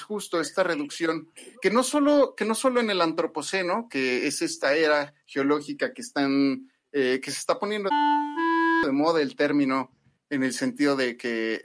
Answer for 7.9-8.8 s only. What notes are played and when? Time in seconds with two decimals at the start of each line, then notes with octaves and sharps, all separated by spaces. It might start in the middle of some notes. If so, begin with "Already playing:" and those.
Already playing: D4
8.37 E4